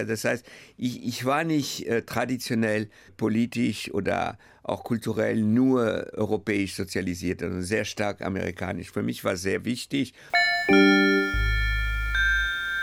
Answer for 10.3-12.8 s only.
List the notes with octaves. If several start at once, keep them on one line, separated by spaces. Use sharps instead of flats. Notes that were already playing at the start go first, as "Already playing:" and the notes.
F5 A6 C#7
G3 D4 G4 F6 D7
G#1
G6